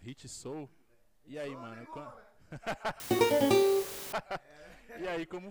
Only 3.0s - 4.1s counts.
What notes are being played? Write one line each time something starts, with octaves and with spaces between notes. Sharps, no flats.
F#4
A#4
D4
C#4
G4